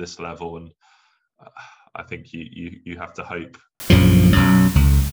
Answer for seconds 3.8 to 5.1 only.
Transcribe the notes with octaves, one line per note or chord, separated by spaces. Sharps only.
A#1 F#2 C#3 F3
B1 F#2
C#2